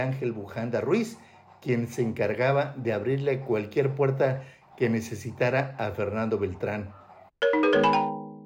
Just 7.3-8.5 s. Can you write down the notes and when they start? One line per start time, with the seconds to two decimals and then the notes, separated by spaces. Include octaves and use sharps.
7.42 A#4 C#5
7.53 D#4
7.63 G#4 B4
7.73 D#3 G#3 B3 A#4 C#5
7.84 G#5 B5
7.93 G5 A#5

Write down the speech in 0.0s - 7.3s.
Ángel Bujanda Ruiz, quien se encargaba de abrirle cualquier puerta que necesitara a Fernando Beltrán.